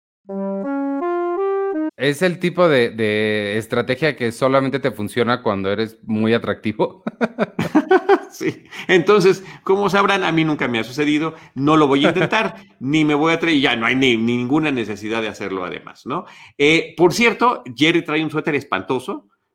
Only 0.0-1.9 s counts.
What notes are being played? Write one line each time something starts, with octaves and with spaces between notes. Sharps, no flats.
G3
C#4
F4
G4
D#4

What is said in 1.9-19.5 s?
Es el tipo de, estrategia que solamente te funciona cuando eres muy atractivo. sí. Entonces, como sabrán, a mí nunca me ha sucedido, no lo voy a intentar, ni me voy a traer, ya no hay ni, ninguna necesidad de hacerlo además, ¿no? Eh, por cierto, Jerry trae un suéter espantoso,